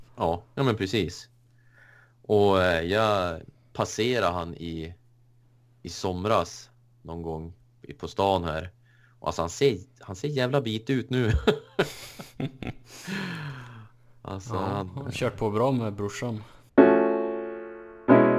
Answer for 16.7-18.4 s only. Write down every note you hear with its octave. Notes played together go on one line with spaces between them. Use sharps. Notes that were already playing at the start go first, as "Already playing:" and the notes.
F3 A3 C#4 F#4
B2 G#3 C#4 E4